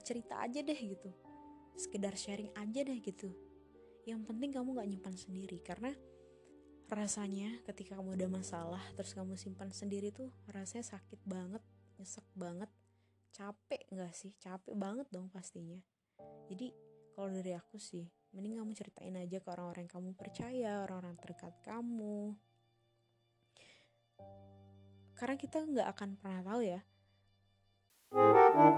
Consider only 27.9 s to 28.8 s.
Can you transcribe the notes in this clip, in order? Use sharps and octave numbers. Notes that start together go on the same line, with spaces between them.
A2 C4 G#4
F#4 G4 A4 A#4
D#3 D4 E4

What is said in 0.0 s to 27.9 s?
cerita aja deh gitu sekedar sharing aja deh gitu. Yang penting kamu gak nyimpan sendiri karena rasanya ketika kamu ada masalah terus kamu simpan sendiri tuh rasanya sakit banget nyesek banget. Capek gak sih? Capek banget dong pastinya. Jadi kalau dari aku sih mending kamu ceritain aja ke orang-orang yang kamu percaya orang-orang terdekat kamu. Karena kita nggak akan pernah tahu ya